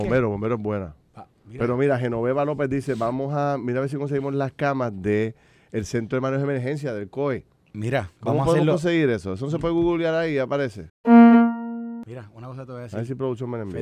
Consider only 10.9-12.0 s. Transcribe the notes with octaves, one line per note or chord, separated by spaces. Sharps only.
A#3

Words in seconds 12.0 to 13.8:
Mira, una cosa te voy a A decir. ver si producción me la envía.